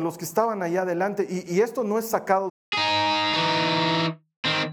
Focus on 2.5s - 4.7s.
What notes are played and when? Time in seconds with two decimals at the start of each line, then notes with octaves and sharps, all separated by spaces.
2.73 D#4 G#4
3.33 E3 D#4
4.45 D#3 C4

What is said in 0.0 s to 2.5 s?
los que estaban allá adelante. Y, esto no es sacado